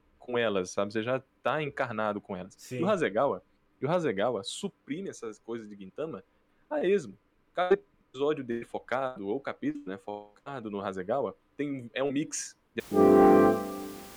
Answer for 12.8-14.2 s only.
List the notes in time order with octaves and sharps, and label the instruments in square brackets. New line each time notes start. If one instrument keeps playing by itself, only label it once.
[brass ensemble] G2 F3 A3 C4 G4